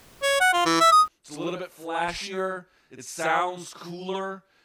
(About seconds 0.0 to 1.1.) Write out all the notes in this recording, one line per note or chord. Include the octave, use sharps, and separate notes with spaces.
C#5
F#5
F4
E3
E5
D#6